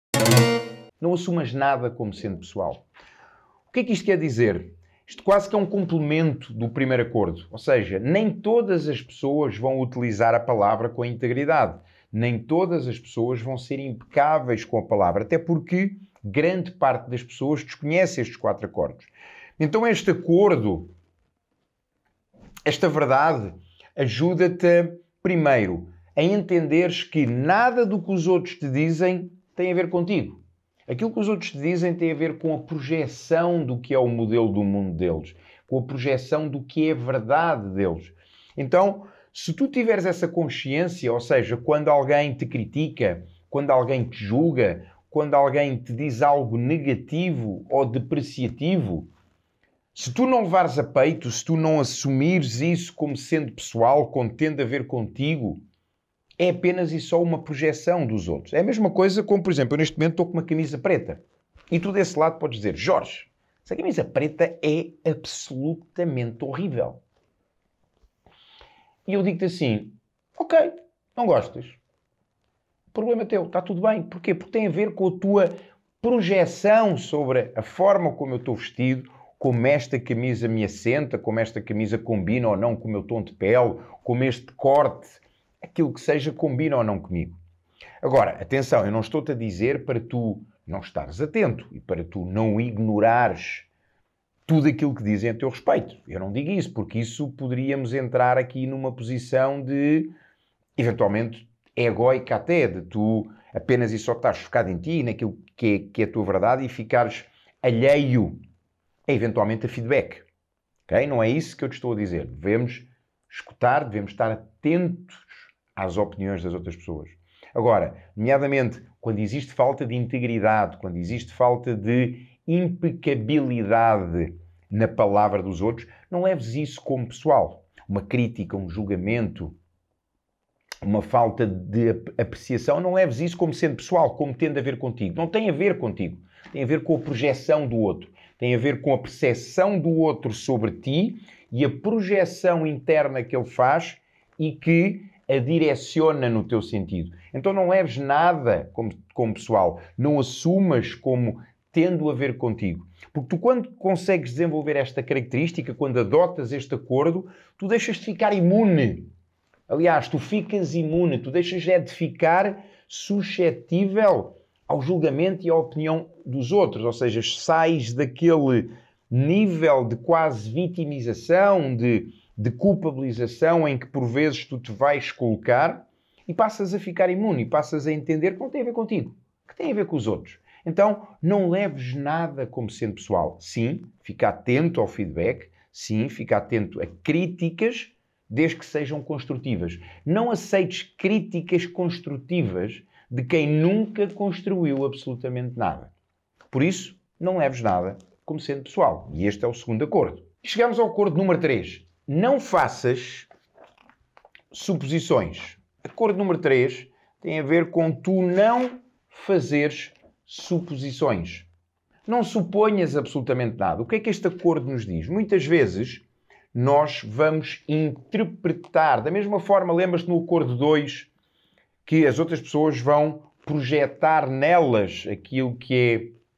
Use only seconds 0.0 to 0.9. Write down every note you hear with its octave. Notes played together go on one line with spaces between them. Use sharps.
C#3
A2
A#2
B2
A#3